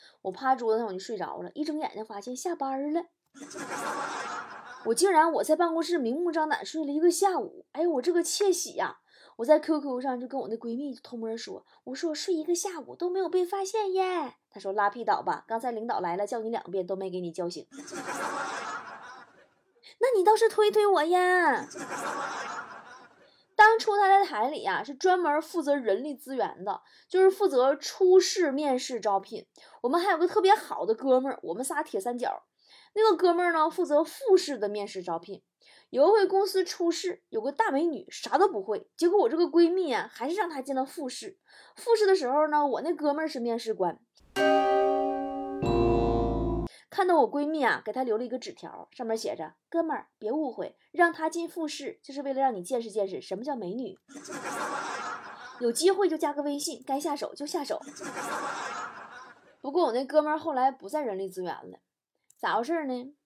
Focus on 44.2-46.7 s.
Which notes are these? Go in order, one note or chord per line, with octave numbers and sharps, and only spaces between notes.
C#4 G4 C#5 D#5
A1 A#2 C#3 C4 B5